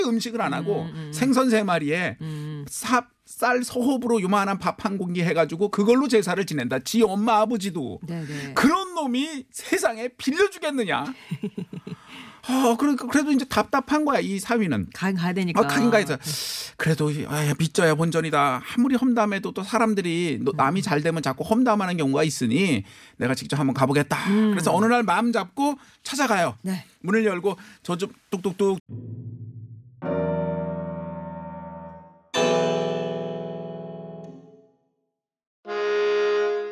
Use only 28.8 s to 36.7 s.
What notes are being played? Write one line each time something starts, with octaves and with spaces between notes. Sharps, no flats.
A1 G#2 B2
E2 F#3 C#4 E4 A#4 D5
B1 E2 E3 G5 A5 D6
G#3 F4